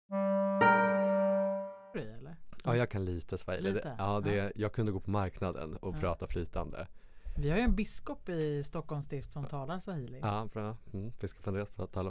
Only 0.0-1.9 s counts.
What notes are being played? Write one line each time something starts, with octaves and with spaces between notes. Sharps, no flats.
G3
A#4 G5